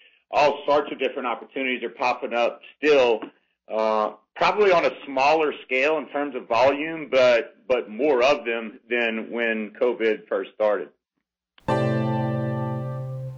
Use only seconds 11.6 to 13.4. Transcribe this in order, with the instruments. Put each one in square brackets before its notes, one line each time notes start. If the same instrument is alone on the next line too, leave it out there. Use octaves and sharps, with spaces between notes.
[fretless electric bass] A2 [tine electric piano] C3 C5 [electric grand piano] G4 D5 A5